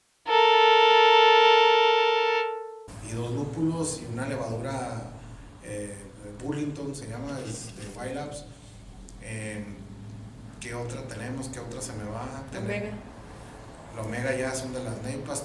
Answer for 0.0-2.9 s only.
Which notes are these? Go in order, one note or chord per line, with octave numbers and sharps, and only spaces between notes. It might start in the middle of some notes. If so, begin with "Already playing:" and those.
A4 A#4